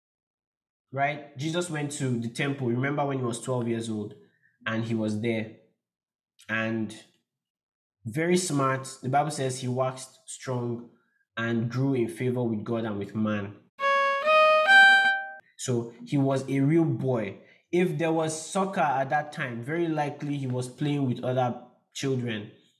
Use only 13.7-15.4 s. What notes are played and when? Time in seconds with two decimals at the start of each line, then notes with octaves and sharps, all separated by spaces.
13.80 C#5
14.24 D#5
14.67 G5